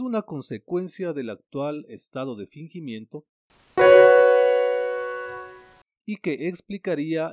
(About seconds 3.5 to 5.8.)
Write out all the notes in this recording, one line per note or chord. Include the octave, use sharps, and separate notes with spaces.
F#4 B4 C#5